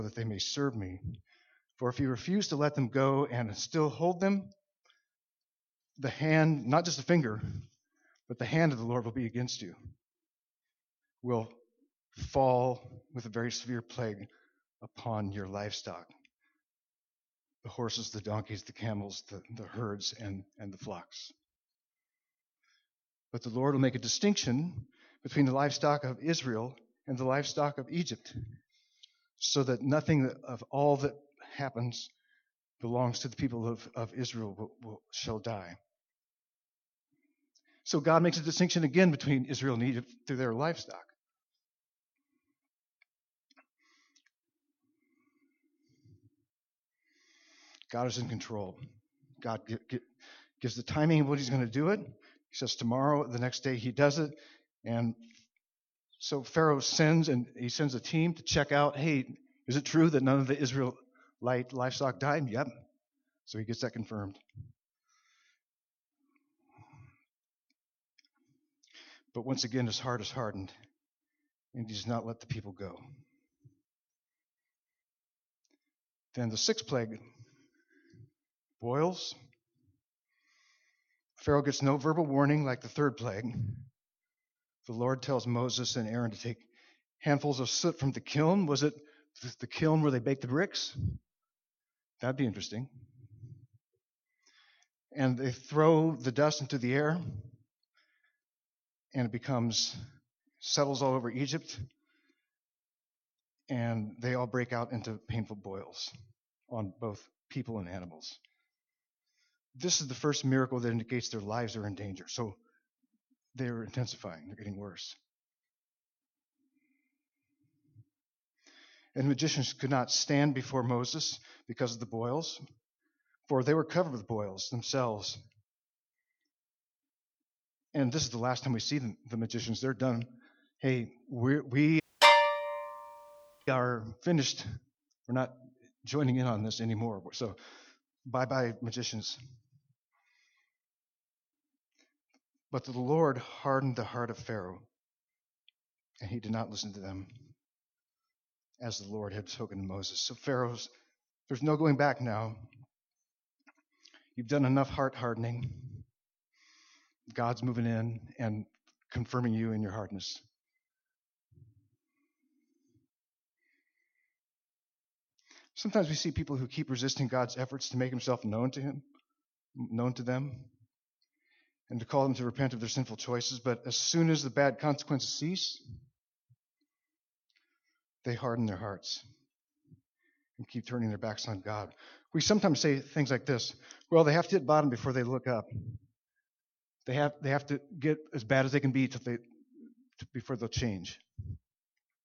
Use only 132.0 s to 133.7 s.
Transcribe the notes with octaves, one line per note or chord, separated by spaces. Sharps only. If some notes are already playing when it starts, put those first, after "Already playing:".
D5 A#5 C6 D6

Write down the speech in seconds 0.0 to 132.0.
that they may serve me. For if you refuse to let them go and still hold them, the hand, not just the finger, but the hand of the Lord will be against you, will fall with a very severe plague upon your livestock the horses, the donkeys, the camels, the, the herds, and, and the flocks. But the Lord will make a distinction between the livestock of Israel and the livestock of Egypt, so that nothing of all that happens belongs to the people of, of Israel will, will, shall die. So God makes a distinction again between Israel and Egypt through their livestock. God is in control. God gives the timing of what He's going to do it. He says tomorrow, the next day He does it. And so Pharaoh sends and he sends a team to check out, hey, is it true that none of the Israel light livestock died? Yep. So he gets that confirmed. But once again, his heart is hardened, and he does not let the people go. Then the sixth plague boils. Pharaoh gets no verbal warning like the third plague. The Lord tells Moses and Aaron to take handfuls of soot from the kiln. Was it the kiln where they baked the bricks? That'd be interesting. And they throw the dust into the air, and it becomes, settles all over Egypt, and they all break out into painful boils on both people and animals. This is the first miracle that indicates their lives are in danger. So they're intensifying, they're getting worse. And magicians could not stand before Moses because of the boils, for they were covered with boils themselves. And this is the last time we see the, the magicians. They're done. Hey, we're, we